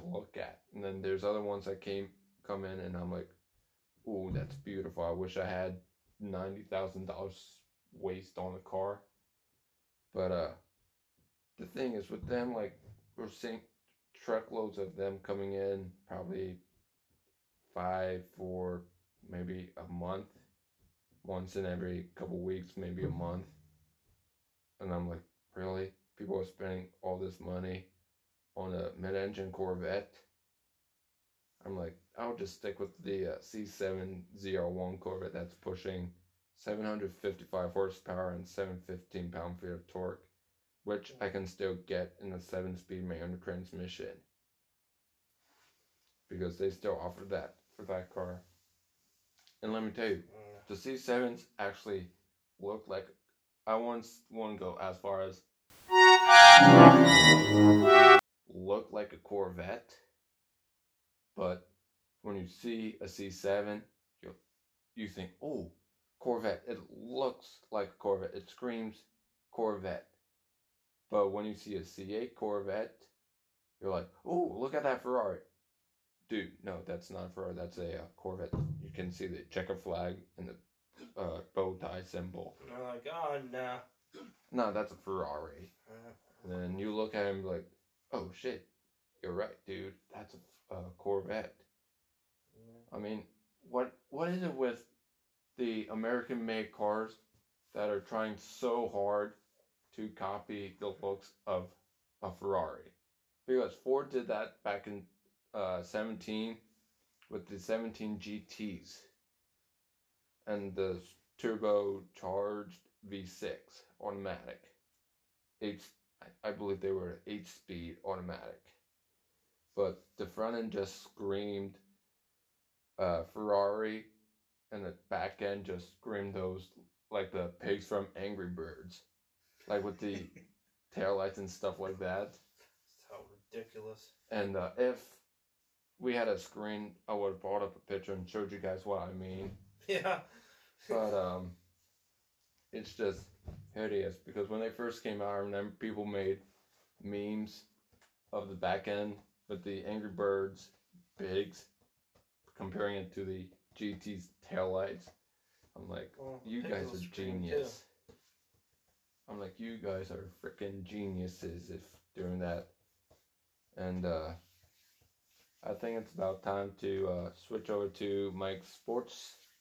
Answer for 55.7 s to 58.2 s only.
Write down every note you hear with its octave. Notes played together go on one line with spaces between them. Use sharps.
F#4 A#5
F5 G5 G#5 A#5 D6 F#6
C3 E3 F3 G3 C#4 D4
D#2 B5 A#6
G#2
F#4 G4 E5